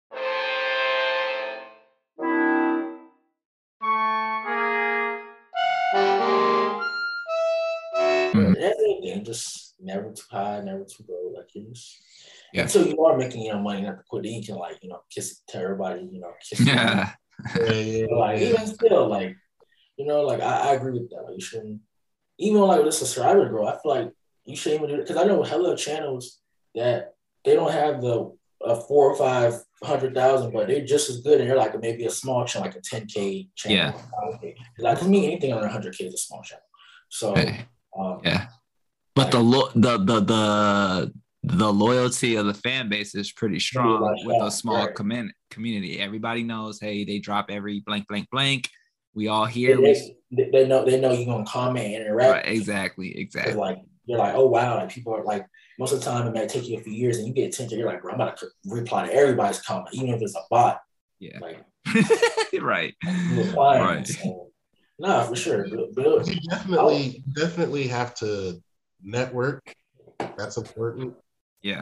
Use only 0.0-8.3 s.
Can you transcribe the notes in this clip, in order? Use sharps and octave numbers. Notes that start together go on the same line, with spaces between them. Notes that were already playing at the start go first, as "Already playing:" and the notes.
A2 C3 D#3 A3 C5
D#3 F#3 C4 D4 E4
A3 C#6
A#3 G#4
F5 F#5
G3 F#5 G5
G#3 A#3 G4
F6
E5
F#4 E5